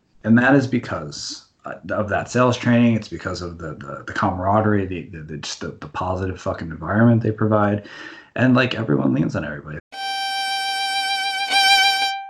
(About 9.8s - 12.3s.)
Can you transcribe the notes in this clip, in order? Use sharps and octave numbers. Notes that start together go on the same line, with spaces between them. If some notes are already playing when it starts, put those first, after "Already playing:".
G5
G5